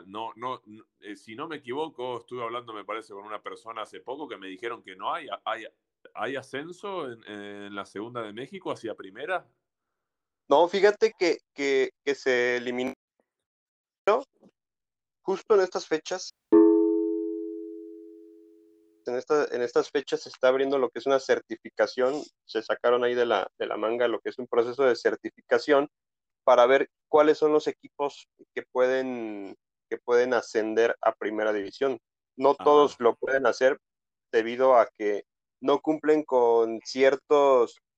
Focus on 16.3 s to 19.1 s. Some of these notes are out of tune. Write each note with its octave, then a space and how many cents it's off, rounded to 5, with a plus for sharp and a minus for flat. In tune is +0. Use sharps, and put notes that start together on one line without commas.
E4 +0 G#4 +30